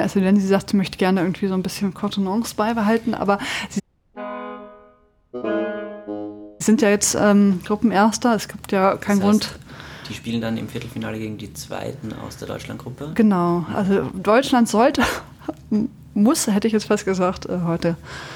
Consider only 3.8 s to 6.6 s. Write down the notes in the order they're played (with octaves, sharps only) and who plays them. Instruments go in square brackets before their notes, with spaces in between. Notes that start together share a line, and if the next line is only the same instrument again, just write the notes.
[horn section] G#3 B3
[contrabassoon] B2
[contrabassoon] A2 [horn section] G#3
[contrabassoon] G#2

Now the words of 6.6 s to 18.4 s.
sind ja jetzt ähm, Gruppenerster, es gibt ja keinen das heißt, Grund. Die spielen dann im Viertelfinale gegen die Zweiten aus der Deutschlandgruppe? Genau, also Deutschland sollte, muss, hätte ich jetzt fast gesagt, äh, heute,